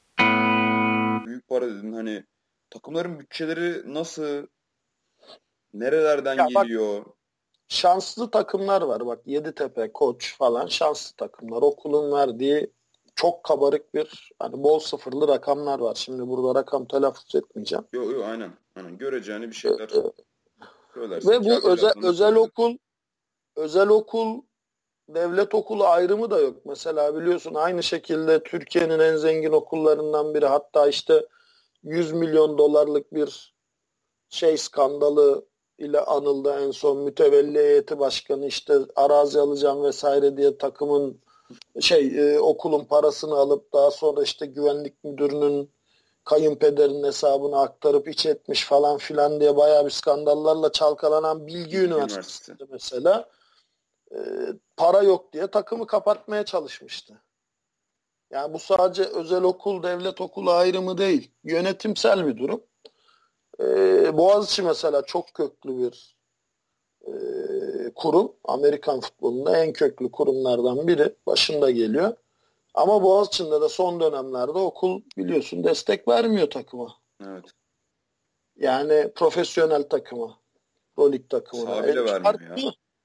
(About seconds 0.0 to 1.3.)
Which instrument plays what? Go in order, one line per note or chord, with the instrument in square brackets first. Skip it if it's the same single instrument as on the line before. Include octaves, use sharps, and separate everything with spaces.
[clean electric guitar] A2 B3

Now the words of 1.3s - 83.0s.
büyük para dedin. Hani takımların bütçeleri nasıl? Nerelerden ya geliyor? Bak, şanslı takımlar var. Bak Yeditepe, Koç falan şanslı takımlar. Okulun verdiği çok kabarık bir hani bol sıfırlı rakamlar var. Şimdi burada rakam telaffuz etmeyeceğim. Yok yok aynen. aynen. Göreceğini bir şeyler ee, söylersin. Ve bu özel, özel okul özel okul devlet okulu ayrımı da yok. Mesela biliyorsun aynı şekilde Türkiye'nin en zengin okullarından biri hatta işte 100 milyon dolarlık bir şey skandalı ile anıldı en son mütevelli heyeti başkanı işte arazi alacağım vesaire diye takımın şey e, okulun parasını alıp daha sonra işte güvenlik müdürünün kayınpederin hesabını aktarıp iç etmiş falan filan diye bayağı bir skandallarla çalkalanan Bilgi Üniversitesi, Üniversitesi. mesela e, para yok diye takımı kapatmaya çalışmıştı. Yani bu sadece özel okul, devlet okulu ayrımı değil. Yönetimsel bir durum. Ee, Boğaziçi mesela çok köklü bir e, kurum. Amerikan futbolunda en köklü kurumlardan biri. Başında geliyor. Ama Boğaziçi'nde de son dönemlerde okul biliyorsun destek vermiyor takıma. Evet. Yani profesyonel takıma. Pro lig takımına. Sağ bile vermiyor